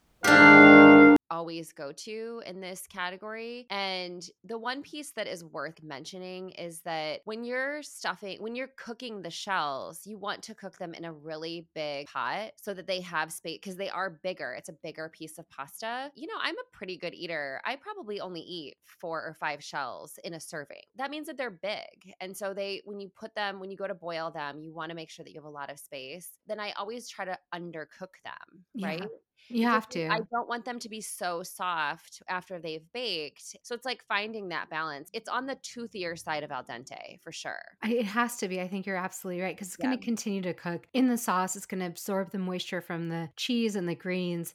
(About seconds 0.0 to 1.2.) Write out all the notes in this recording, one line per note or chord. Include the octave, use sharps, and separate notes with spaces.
G#2 D#3 E3 D4 G4 F5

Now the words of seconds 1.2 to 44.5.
always go to in this category. And the one piece that is worth mentioning is that when you're stuffing, when you're cooking the shells, you want to cook them in a really big pot so that they have space because they are bigger. It's a bigger piece of pasta. You know, I'm a pretty good eater. I probably only eat four or five shells in a serving. That means that they're big. And so they when you put them, when you go to boil them, you want to make sure that you have a lot of space. Then I always try to undercook them, Yeah. right? You have to. I don't want them to be so soft after they've baked. So it's like finding that balance. It's on the toothier side of al dente for sure. It has to be. I think you're absolutely right because it's going to continue to cook in the sauce. It's going to absorb the moisture from the cheese and the greens.